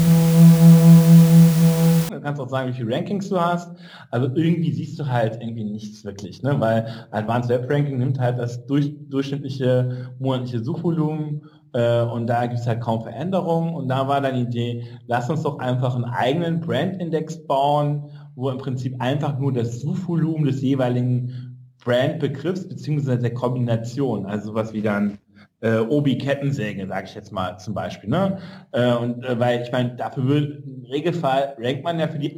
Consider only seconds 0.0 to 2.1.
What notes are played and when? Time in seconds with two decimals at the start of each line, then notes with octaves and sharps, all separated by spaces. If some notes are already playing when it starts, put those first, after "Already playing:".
Already playing: E3
1.52 E3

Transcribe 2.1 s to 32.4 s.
du kannst auch sagen, wie viele Rankings du hast, aber irgendwie siehst du halt irgendwie nichts wirklich, ne? weil Advanced Web Ranking nimmt halt das durch, durchschnittliche monatliche Suchvolumen äh, und da gibt es halt kaum Veränderungen und da war dann die Idee, lass uns doch einfach einen eigenen Brand-Index bauen, wo im Prinzip einfach nur das Suchvolumen des jeweiligen Brandbegriffs beziehungsweise der Kombination, also sowas wie dann äh, Obi-Kettensäge, sage ich jetzt mal zum Beispiel. Ne? Äh, und äh, weil ich meine, dafür will im Regelfall rankt man ja für die